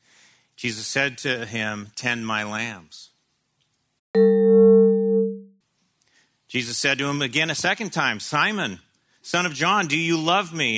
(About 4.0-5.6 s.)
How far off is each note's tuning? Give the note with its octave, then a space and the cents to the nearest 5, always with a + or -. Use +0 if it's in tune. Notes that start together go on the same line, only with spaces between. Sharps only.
G3 +0 A4 +40